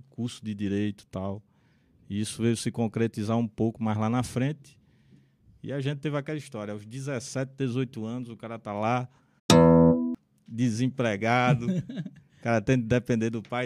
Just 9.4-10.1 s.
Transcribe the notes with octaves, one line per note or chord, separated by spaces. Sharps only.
E2